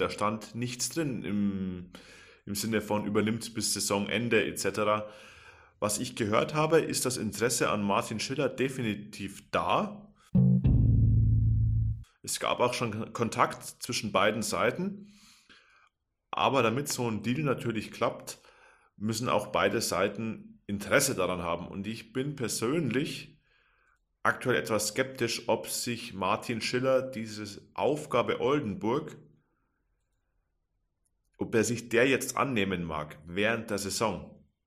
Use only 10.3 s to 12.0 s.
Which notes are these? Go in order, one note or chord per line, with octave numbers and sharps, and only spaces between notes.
C3 F#3
D#1 A1 A2 C3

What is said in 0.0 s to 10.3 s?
Da stand nichts drin im, im Sinne von übernimmt bis Saisonende etc. Was ich gehört habe, ist das Interesse an Martin Schiller definitiv da.